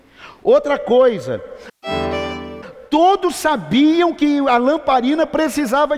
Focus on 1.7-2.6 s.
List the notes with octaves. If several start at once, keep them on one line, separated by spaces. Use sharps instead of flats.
E2 D3 G3 E5
D5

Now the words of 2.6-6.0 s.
todos sabiam que a lamparina precisava